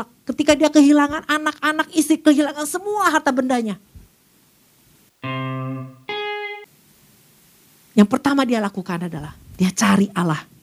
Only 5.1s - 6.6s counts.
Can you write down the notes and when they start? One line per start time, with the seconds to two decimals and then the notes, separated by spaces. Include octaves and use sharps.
5.24 C3
6.09 G#4